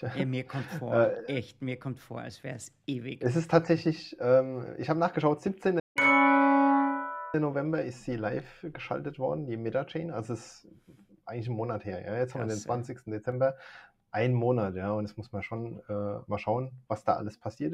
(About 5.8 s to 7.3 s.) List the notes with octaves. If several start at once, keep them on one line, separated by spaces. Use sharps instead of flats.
C#4 B4 D5 E5 C#7